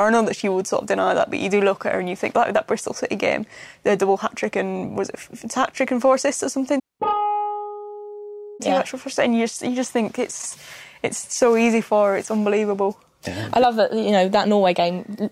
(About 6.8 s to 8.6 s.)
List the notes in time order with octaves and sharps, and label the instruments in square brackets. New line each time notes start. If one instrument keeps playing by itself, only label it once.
[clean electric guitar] G#4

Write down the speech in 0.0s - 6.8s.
I know that she would sort of deny that, but you do look at her and you think like that Bristol City game, the double hat trick and was it hat trick and four assists or something?